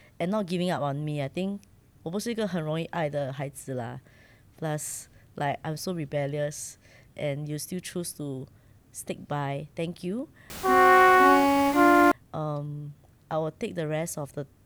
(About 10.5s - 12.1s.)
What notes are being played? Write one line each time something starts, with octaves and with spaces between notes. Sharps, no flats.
C4 F#4
C#4
D4 F4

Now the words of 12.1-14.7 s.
Um, I will take the rest of the